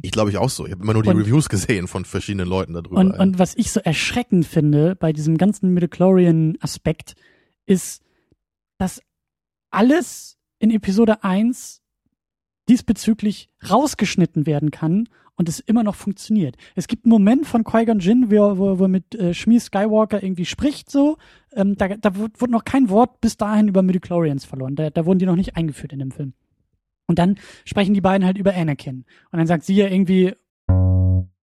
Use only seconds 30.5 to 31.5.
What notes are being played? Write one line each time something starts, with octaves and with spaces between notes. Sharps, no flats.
F#2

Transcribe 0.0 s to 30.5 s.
Ich glaube ich auch so. Ich habe immer nur die Und- Reviews gesehen von verschiedenen Leuten darüber. Und, ja. und was ich so erschreckend finde bei diesem ganzen Midichlorian-Aspekt, ist, dass alles in Episode 1 diesbezüglich rausgeschnitten werden kann und es immer noch funktioniert. Es gibt einen Moment von Qui-Gon Jinn, wo, wo, wo mit äh, Shmi Skywalker irgendwie spricht so. Ähm, da da wurde noch kein Wort bis dahin über Midichlorians verloren. Da, da wurden die noch nicht eingeführt in dem Film. Und dann sprechen die beiden halt über Anakin. Und dann sagt sie ja irgendwie,